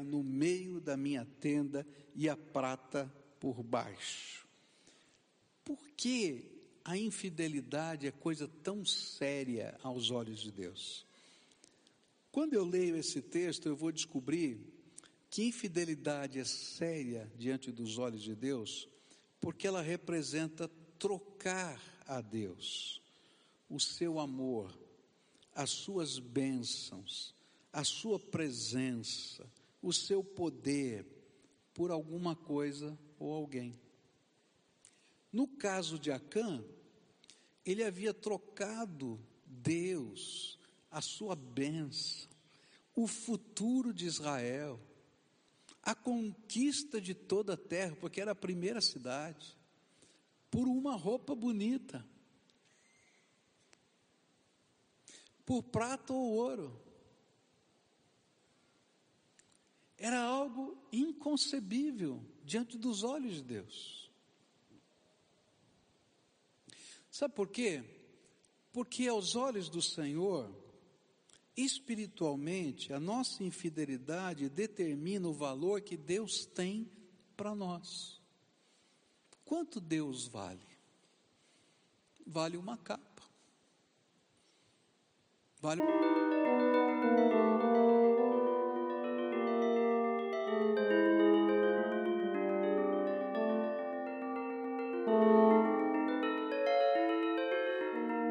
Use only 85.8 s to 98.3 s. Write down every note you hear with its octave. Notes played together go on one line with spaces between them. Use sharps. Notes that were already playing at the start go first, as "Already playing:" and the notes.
Already playing: D#4 E4
G4
B4
B4
D5
B3 D#4
B4
B4
D#4
A#3 B4
E5
A3 G4
G4
A#3 B4
E5
B4
G4
B3 D5
F4
F4
F4
F4
D5
A4
F4
A#3 G4
E5
E5
G4
G4
G4
G4
E5
A3 G#4
G#4
G#3 C5
E4
E4
G#4
G#4
C5
F4
A3
F4
F4
G3 F4
D4
D4
G#4
C4
F4
D5
C4
A3 D5
F4
D5
C4
C4
A#4
C4
A#4
C4
C4
A#4
F4
A3 G#4
G#4
C4
D#4
C4
C4
D#4
B4
A4
A4
C#5
F5
A4
E4
A4
A4
C5
F#4
A4
D#4
A#3 D#4
D#4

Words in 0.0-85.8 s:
no meio da minha tenda, e a prata por baixo. Por que a infidelidade é coisa tão séria aos olhos de Deus? Quando eu leio esse texto, eu vou descobrir que infidelidade é séria diante dos olhos de Deus, porque ela representa trocar a Deus o seu amor, as suas bênçãos, a sua presença, o seu poder por alguma coisa ou alguém. No caso de Acã, ele havia trocado Deus, a sua bênção, o futuro de Israel, a conquista de toda a terra, porque era a primeira cidade, por uma roupa bonita. por prata ou ouro. Era algo inconcebível diante dos olhos de Deus. Sabe por quê? Porque aos olhos do Senhor, espiritualmente, a nossa infidelidade determina o valor que Deus tem para nós. Quanto Deus vale? Vale uma capa, vale